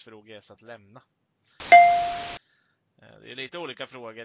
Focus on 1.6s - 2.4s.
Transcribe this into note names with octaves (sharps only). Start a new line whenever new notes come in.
F5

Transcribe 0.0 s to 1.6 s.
för OGS att lämna?